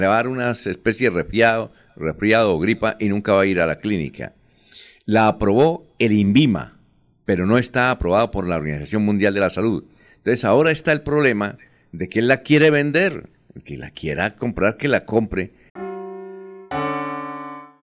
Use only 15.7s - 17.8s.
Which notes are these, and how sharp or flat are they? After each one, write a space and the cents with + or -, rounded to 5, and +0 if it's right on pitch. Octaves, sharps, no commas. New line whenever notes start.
G3 -40 F4 +35
D3 +0 C#4 -10 F#5 +0